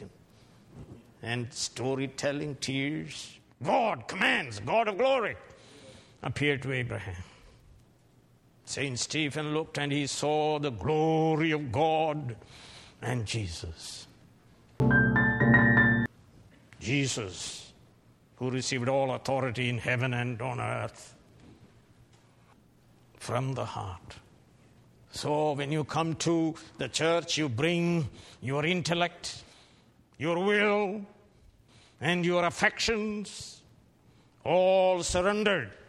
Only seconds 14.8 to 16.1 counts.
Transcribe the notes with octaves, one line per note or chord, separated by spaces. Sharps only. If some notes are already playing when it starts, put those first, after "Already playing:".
Already playing: C2 A#2 A3
G6
A6
C2 A#2 A3 A#6
A#6
A6
A6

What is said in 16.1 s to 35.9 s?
Jesus, who received all authority in heaven and on earth from the heart. So, when you come to the church, you bring your intellect, your will, and your affections all surrendered